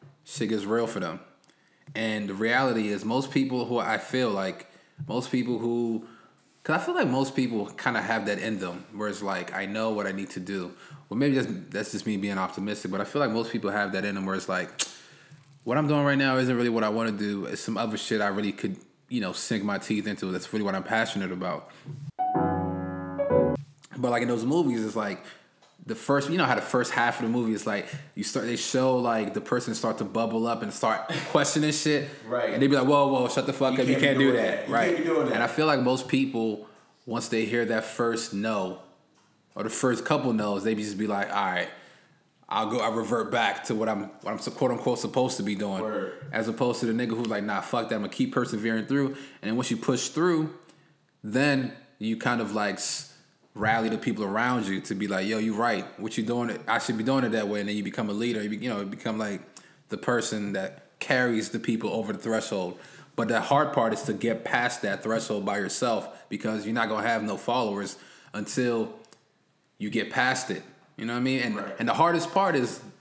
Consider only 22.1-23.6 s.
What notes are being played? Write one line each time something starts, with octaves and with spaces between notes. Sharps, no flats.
F#5
F#2 E3
C#5
E2 D3 F#3 B4